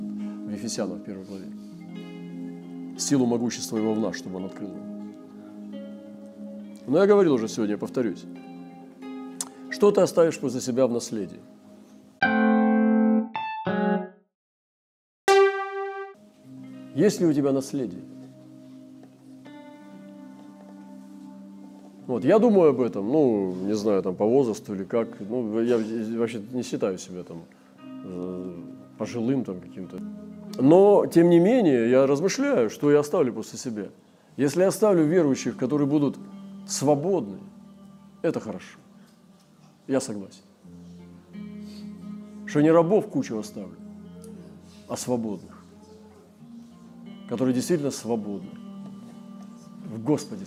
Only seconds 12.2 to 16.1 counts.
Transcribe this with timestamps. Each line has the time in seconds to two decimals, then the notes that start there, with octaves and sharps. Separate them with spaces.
12.23 A3 C4 F#5 G5
13.36 A5
13.67 F#3 G#3
15.28 G4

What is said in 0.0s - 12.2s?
в Ефесянах первой главе. Силу могущества его в нас, чтобы он открыл его. Но я говорил уже сегодня, повторюсь. Что ты оставишь после себя в наследии?